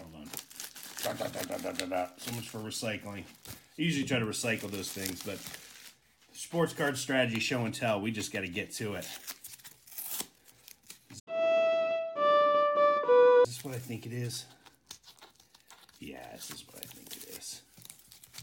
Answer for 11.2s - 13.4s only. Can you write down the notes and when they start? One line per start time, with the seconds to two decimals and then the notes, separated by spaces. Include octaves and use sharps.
11.32 E5
12.18 D5
12.77 D5
13.06 B4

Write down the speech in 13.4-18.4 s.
this what I think it is? Yeah, this is what I think it is.